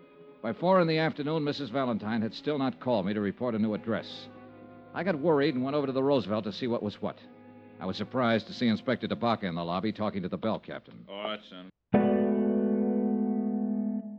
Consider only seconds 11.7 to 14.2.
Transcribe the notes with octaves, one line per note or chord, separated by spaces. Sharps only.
G#3 A3 B3 F#4 B4 D5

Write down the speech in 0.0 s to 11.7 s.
By four in the afternoon, Mrs. Valentine had still not called me to report a new address. I got worried and went over to the Roosevelt to see what was what. I was surprised to see Inspector DeBaca in the lobby talking to the bell captain. All right, son.